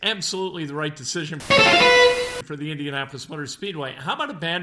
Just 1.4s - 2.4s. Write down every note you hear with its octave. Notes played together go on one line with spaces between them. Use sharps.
C#5
A4
F4
F5
B4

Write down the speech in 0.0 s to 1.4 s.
absolutely the right decision